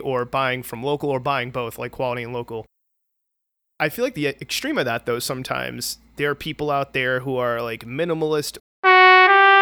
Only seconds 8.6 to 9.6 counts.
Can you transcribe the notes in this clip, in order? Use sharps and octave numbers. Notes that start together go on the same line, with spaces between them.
F#4
G4